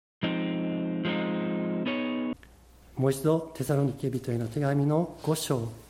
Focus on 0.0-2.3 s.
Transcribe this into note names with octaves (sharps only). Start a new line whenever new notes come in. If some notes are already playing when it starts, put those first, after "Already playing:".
F3 G#3 C4 D#4
F3 G#3 C4 D#4
B3 D#4 G#4 C#5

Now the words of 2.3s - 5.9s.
もう一度テサロニケ人への手紙の5章